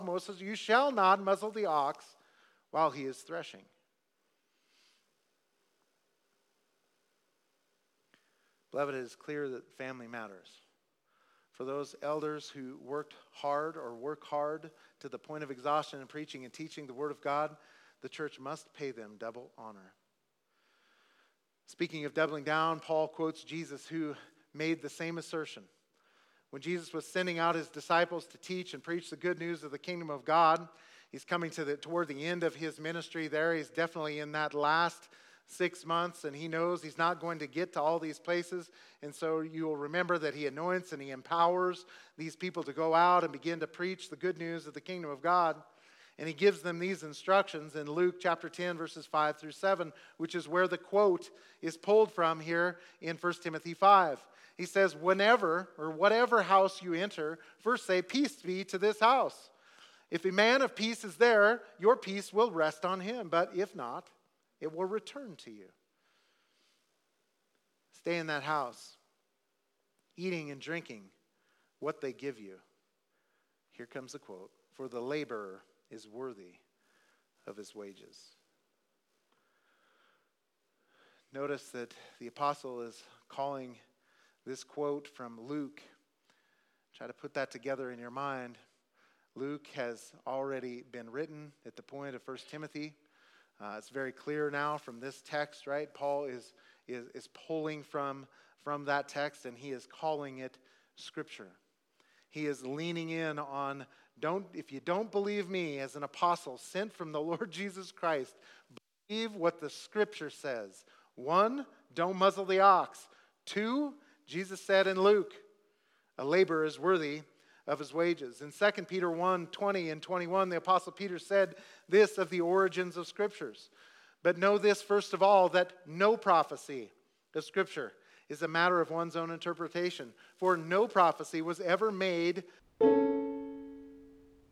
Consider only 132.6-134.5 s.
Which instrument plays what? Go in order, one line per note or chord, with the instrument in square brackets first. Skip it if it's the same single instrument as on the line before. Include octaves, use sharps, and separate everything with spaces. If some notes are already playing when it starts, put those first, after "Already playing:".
[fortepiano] C#4 A4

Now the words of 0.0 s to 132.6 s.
Moses, You shall not muzzle the ox while he is threshing. Beloved, it is clear that family matters. For those elders who worked hard or work hard to the point of exhaustion in preaching and teaching the Word of God, the church must pay them double honor. Speaking of doubling down, Paul quotes Jesus, who made the same assertion. When Jesus was sending out his disciples to teach and preach the good news of the kingdom of God, he's coming to the, toward the end of his ministry there. He's definitely in that last six months, and he knows he's not going to get to all these places. And so you will remember that he anoints and he empowers these people to go out and begin to preach the good news of the kingdom of God. And he gives them these instructions in Luke chapter 10, verses 5 through 7, which is where the quote is pulled from here in 1 Timothy 5. He says, Whenever or whatever house you enter, first say, Peace be to this house. If a man of peace is there, your peace will rest on him. But if not, it will return to you. Stay in that house, eating and drinking what they give you. Here comes the quote For the laborer is worthy of his wages. Notice that the apostle is calling this quote from Luke. Try to put that together in your mind. Luke has already been written at the point of 1 Timothy. Uh, it's very clear now from this text, right? Paul is, is, is pulling from, from that text and he is calling it Scripture. He is leaning in on don't if you don't believe me as an apostle sent from the Lord Jesus Christ, believe what the scripture says. One, don't muzzle the ox. Two, Jesus said in Luke, a laborer is worthy of his wages. In 2 Peter 1 20 and 21, the Apostle Peter said this of the origins of scriptures. But know this, first of all, that no prophecy of scripture is a matter of one's own interpretation. For no prophecy was ever made